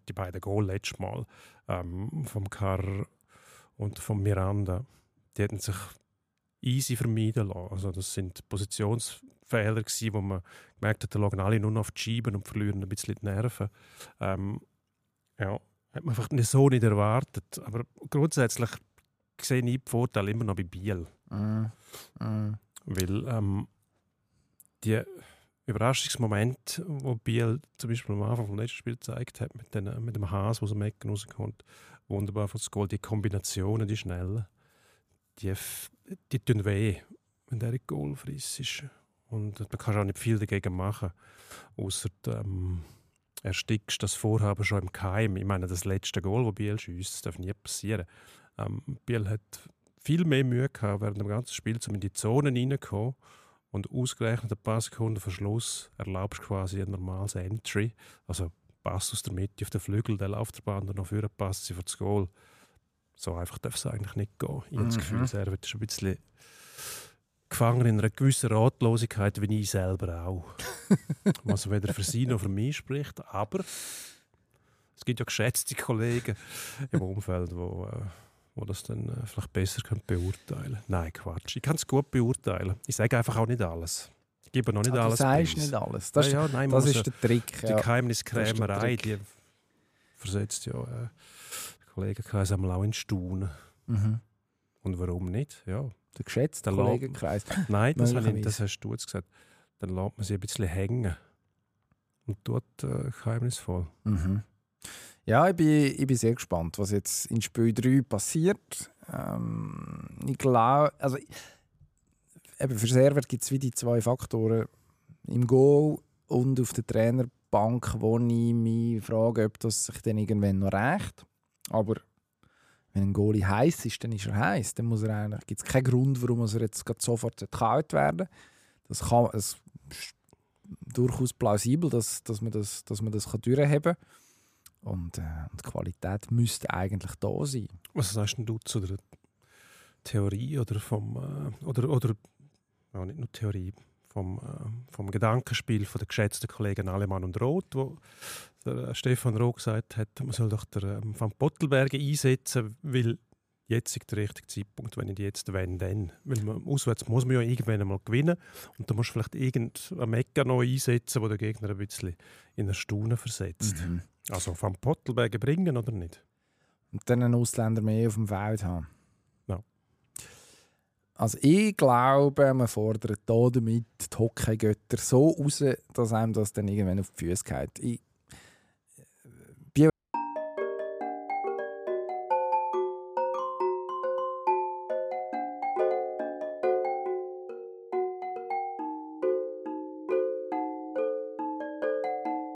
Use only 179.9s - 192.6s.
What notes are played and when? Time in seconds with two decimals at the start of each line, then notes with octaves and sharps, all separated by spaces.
180.14 D4 A#5
180.36 D#5
180.57 G4 A#4 D5
180.79 D#5
181.01 D4 F#5
181.30 G5
181.44 G4 A#4
181.59 D5
181.87 F#4 D#5
182.09 F#5
182.30 C5 A5
182.52 A5
182.73 F#4 D6
183.17 C5 A#5
183.34 D6
183.38 C6
183.60 F#4 A#5
183.89 C6
184.03 C5
184.18 C6
184.47 F#4 A5
184.90 C5 D#5
185.11 F#5
185.33 D4 F#5
185.62 G5
185.76 F#4 A4 C5 D#5
185.91 F#5
186.19 D4 D#5
186.41 D#5
186.63 F#4 A4 C5 F#5
186.85 G5
187.06 F#4
187.49 A#4
187.92 F#4 F#5
188.22 F#5
188.36 A#4
188.50 G5
188.79 D#4
189.22 F#4 A4 C5
189.66 D#4
190.09 F#4 A4 C5
190.52 D#4 F#5
190.96 A4 C5
191.39 D#4
191.60 D5
191.82 A4 C5 D5
192.04 F#5
192.25 D#4 F#5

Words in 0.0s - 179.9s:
Die beiden Goal letztes Mal ähm, vom Carr und vom Miranda, die hätten sich easy vermeiden lassen. Also das sind Positionsfehler gewesen, wo man gemerkt hat, da lagen alle nur noch auf die Scheiben und verlieren ein bisschen die Nerven. Ähm, ja, hat man einfach nicht so nicht erwartet. Aber grundsätzlich sehe ich die Vorteile immer noch bei Biel. Mm. Mm. Weil ähm, die Überraschungsmomente, wo Biel zum Beispiel am Anfang vom letzten Spiel gezeigt hat, mit, den, mit dem Haas, der aus dem Ecken rauskommt, wunderbar von das Goal, die Kombinationen, die schnellen, die, die tun weh, wenn der Goal friss ist. Und da kannst du auch nicht viel dagegen machen, außer ähm, erstickst das Vorhaben schon im Keim. Ich meine, das letzte Goal, das Biel schießt, das darf nie passieren. Ähm, Biel hat viel mehr Mühe gehabt, während dem ganzen Spiel, um in die Zone reinzukommen. Und ausgerechnet ein paar Sekunden vor Schluss erlaubst du quasi ein normales Entry. Also Pass aus der Mitte auf den Flügel, der läuft der Band und noch vorne passt sie vor das Goal. So einfach darf es eigentlich nicht gehen. Ich habe das Mhm. Gefühl, Servet ist ein bisschen gefangen in einer gewissen Ratlosigkeit, wie ich selber auch. Was weder für sie noch für mich spricht. Aber es gibt ja geschätzte Kollegen im Umfeld, wo, äh, wo das dann äh, vielleicht besser können beurteilen Nein, Quatsch. Ich kann es gut beurteilen. Ich sage einfach auch nicht alles. Ich gebe noch nicht Ah, du alles. sagst preis. nicht alles. Das, ja, ja, nein, das ist der Trick. die Ja. Geheimniskrämerei, die versetzt ja äh, Kollegenkreis einmal auch in Staunen. Mhm. Und warum nicht? Ja. Der geschätzte Kollegenkreis. Nein, das, ich, das hast du jetzt gesagt. Dann lässt man sie ein bisschen hängen. Und tut äh, geheimnisvoll. Mhm. Ja, ich bin, ich bin sehr gespannt, was jetzt in Spiel 3 passiert. Ähm, ich glaube, also eben für Server gibt es wie die zwei Faktoren im Goal und auf der Trainerbank, wo ich mich frage, ob das sich dann irgendwann noch reicht. Aber wenn ein Goalie heiß ist, dann ist er heiß. Dann gibt es keinen Grund, warum er jetzt sofort kalt werden Das kann, es ist durchaus plausibel, dass, dass man das, dass man das kann durchheben kann. Und, äh, die Qualität müsste eigentlich da sein. Was sagst du zu der Theorie oder vom äh, oder oder ja, nicht nur Theorie vom, äh, vom Gedankenspiel von der geschätzten Kollegen Alemann und Roth, wo der äh, Stefan Roth gesagt hat, man soll doch der ähm, Van Pottelberger einsetzen, weil jetzt ist der richtige Zeitpunkt, wenn nicht jetzt, wenn dann. Weil man, auswärts muss man ja irgendwann einmal gewinnen und dann musst du vielleicht irgendeinen Mecker noch einsetzen, wo der Gegner ein bisschen in eine Staunen versetzt. Also Van Pottelberger bringen oder nicht? Und dann einen Ausländer mehr auf dem Feld haben. Ja. Also ich glaube, man fordert da damit die Hockeygötter so raus, dass einem das dann irgendwann auf die Füße geht. Ich, Bio